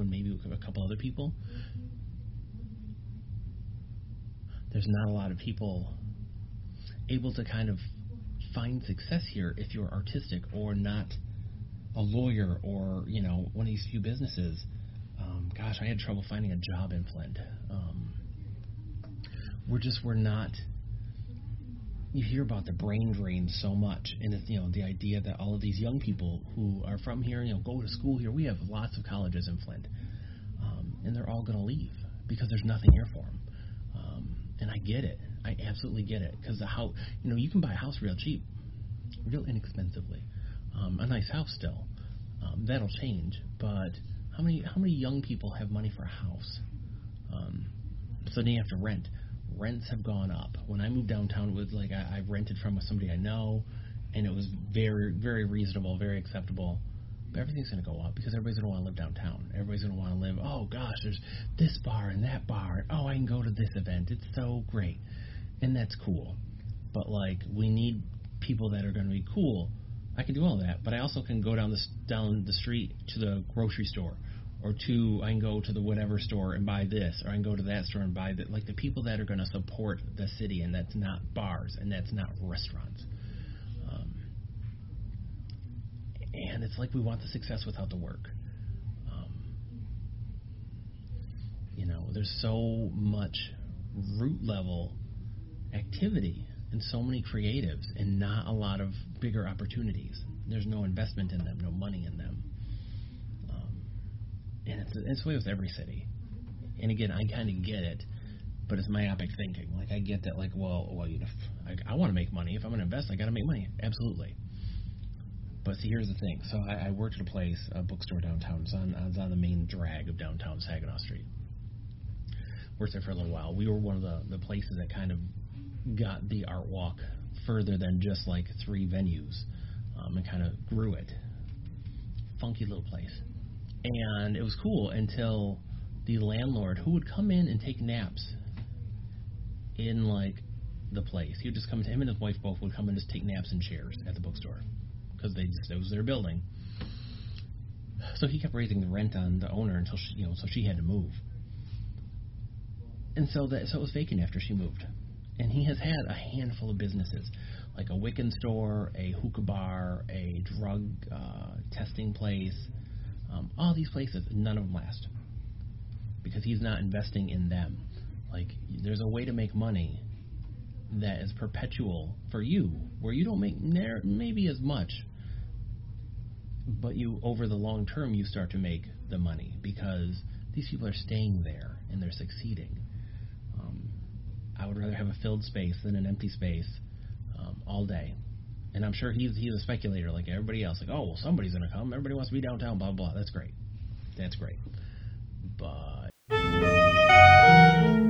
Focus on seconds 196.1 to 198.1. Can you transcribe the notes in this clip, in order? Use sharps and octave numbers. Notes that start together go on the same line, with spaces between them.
G1 C2 F2 A4
D#5
F#1 F#5
C#2 E3 F#3 A#4
E3 A3